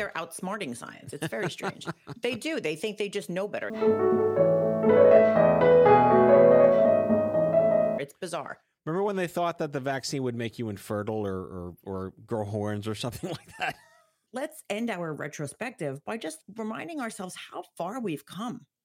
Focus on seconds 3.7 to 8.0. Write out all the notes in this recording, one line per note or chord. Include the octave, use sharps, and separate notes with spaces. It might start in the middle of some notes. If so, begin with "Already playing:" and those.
Already playing: A3
A4
G#2
F#4
G#2
A4
E3 C#5
A3
A4
G#2 B4
C#5
D#5
A3 E5
E2 D#5
E2 B4
B2 G#4
A3 F#4
C#5
E2 B4
D#5
A3 C#5
E5
G#2 D#5
G#2 D#5
E3 D#5
E5
A3
D#5